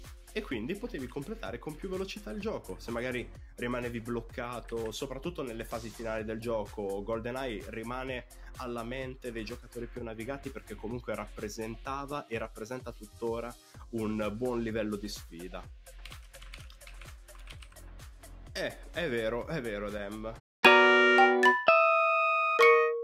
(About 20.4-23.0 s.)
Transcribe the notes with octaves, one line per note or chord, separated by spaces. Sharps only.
B3 F#4 A#4 D5 A#5 G#6 D#7
G5
B5 A6
E5 D#6
A#4 D#5 C#6 C#7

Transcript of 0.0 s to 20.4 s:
e quindi potevi completare con più velocità il gioco. Se magari rimanevi bloccato, soprattutto nelle fasi finali del gioco, GoldenEye rimane alla mente dei giocatori più navigati perché comunque rappresentava e rappresenta tuttora un buon livello di sfida. Eh, è vero, è vero, Dem.